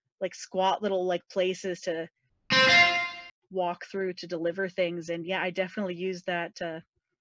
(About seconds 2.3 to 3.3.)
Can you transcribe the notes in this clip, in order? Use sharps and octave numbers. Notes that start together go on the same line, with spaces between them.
C4
F4